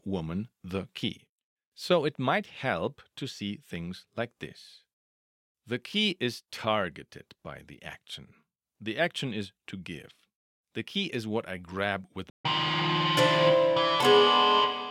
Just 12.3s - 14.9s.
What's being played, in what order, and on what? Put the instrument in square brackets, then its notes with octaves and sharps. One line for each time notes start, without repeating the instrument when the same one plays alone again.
[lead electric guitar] D#3 F3
[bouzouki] D4 E4 C5
[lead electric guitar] E3
[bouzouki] G#3 B3 D4 [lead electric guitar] A4 C5